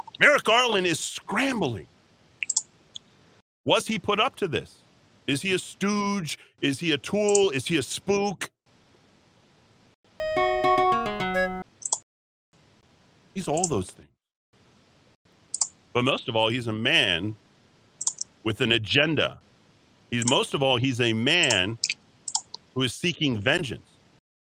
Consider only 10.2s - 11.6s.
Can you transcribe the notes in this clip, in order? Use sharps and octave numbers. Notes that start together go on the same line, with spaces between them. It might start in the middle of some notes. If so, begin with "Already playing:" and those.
Already playing: D#5
F#4
F#4
F#4
A#3
G#3
F#3
C#5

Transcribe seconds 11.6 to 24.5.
He's all those things. But most of all, he's a man with an agenda. He's most of all, he's a man who is seeking vengeance.